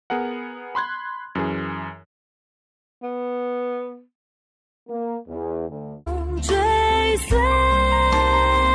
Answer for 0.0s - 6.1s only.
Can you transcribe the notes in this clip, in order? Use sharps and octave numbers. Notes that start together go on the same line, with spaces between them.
B3 G#4 A#4 F#5
B5 C6 F#6 G#6
F#2 E3 G#4
B3
A#3
E2
D2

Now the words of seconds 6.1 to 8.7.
追随。